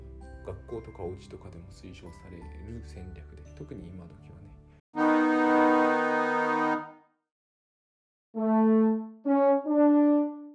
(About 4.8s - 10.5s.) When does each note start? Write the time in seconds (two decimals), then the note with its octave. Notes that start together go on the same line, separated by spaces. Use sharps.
4.96 D#3 B3 D#4
8.36 A3
9.26 C#4
9.67 D4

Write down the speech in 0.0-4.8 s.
学校とかお家とかでも推奨される戦略で特に今時はね